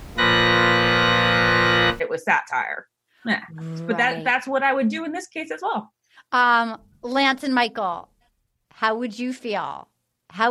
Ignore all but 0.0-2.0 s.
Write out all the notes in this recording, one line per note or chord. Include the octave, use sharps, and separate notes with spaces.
A#2 F3 B4 F#6 A#6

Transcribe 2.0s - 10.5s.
it was satire. Yeah. But that that's what I would do in this case as well. Um, Lance and Michael, how would you feel? How